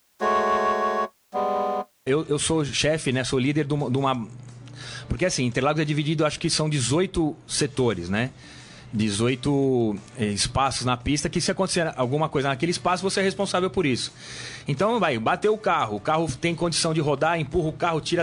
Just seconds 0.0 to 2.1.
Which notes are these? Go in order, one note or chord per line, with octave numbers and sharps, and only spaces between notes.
G#3 A3 F#4 C#5
G3 G#3 B3